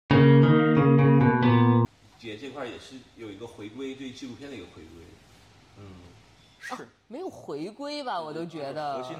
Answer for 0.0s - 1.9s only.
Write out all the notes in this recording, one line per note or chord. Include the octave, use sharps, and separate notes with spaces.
C#3 A#3
D#3
C#3
C#3
B2
A#2 B3